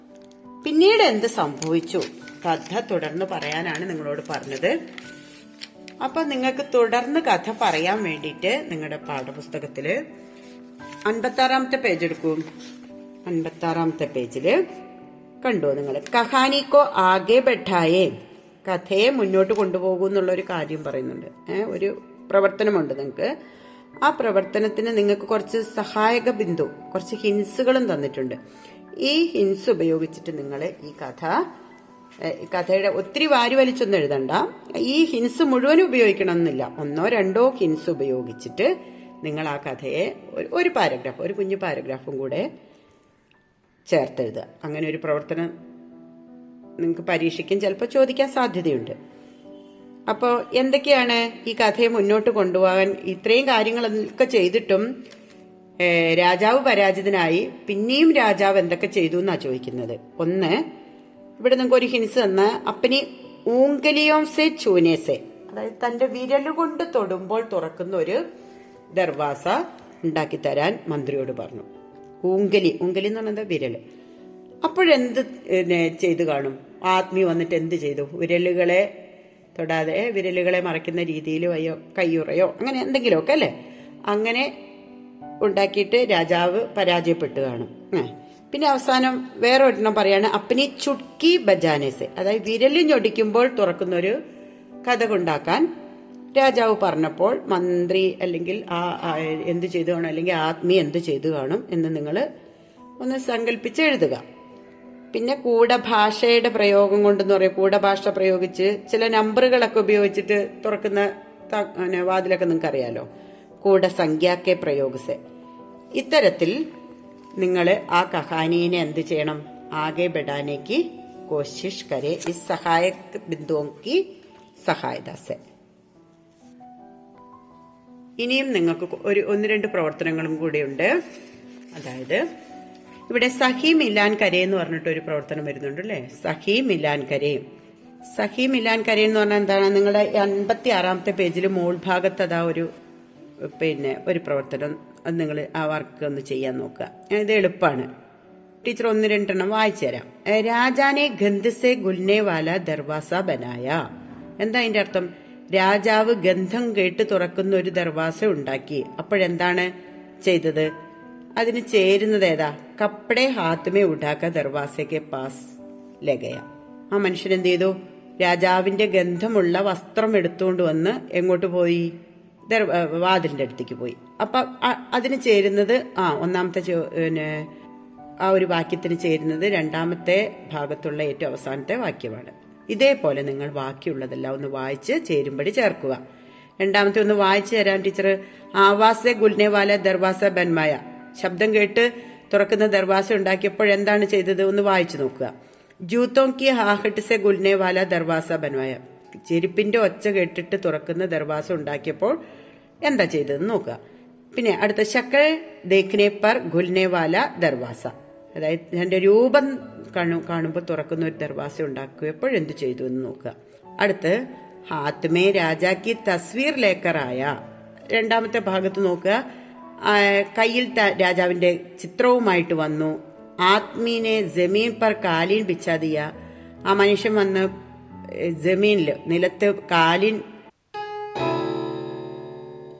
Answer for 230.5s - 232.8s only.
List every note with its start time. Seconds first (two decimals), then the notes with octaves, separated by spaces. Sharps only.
230.74 G#4
231.16 D2 A2 C3 E4 G#5